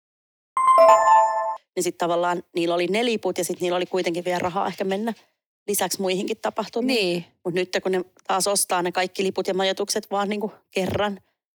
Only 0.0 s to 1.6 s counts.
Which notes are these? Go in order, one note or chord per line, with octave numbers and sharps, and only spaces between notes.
C6
C6
E5
A5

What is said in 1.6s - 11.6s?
niin sitten tavallaan niillä oli ne liput ja sitten niillä oli kuitenkin vielä rahaa ehkä mennä lisäksi muihinkin tapahtumiin. Niin, Mutta nyt kun ne taas ostaa ne kaikki liput ja majoitukset vaan niin kuin kerran,